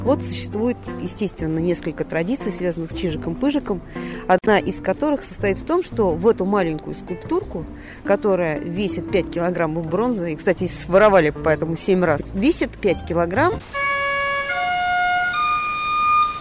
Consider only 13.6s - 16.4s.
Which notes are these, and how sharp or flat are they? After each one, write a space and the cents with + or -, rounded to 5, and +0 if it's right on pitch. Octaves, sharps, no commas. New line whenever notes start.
C#5 +20
F5 +45
D#6 -40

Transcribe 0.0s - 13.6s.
вот, существует, естественно, несколько традиций, связанных с Чижиком-Пыжиком, одна из которых состоит в том, что в эту маленькую скульптурку, которая весит 5 килограммов бронзы, и, кстати, своровали поэтому 7 раз, весит 5 килограмм,